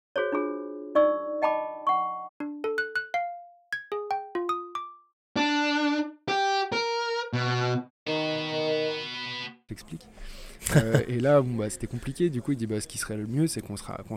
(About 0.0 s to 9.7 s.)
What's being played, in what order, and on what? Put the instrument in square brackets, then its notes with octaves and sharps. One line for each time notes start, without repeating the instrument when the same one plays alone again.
[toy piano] F#4 G#4 C5 C#5
D4 F4 G#4
D#4 D5 C#6 E6
D#5 G5 A5 B5 D6
F#5 C#6
[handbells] D4
A4
F#6
F#6
F5
G#6
G#4
G5
F4
D#6
D6
[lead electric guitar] D4
G4
A#4
B2
[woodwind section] D#3 [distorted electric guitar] B3 F#4